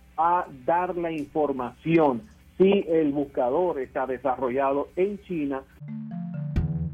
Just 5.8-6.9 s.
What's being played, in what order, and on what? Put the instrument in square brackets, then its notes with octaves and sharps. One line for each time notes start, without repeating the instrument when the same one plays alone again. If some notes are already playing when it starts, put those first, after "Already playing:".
Already playing: [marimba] D3
A3
F3
D3
[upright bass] E2 [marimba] D3